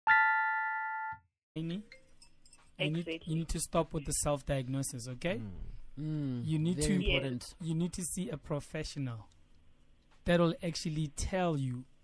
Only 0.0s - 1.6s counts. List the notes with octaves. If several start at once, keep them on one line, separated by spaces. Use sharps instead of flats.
A5 F6 A6 B6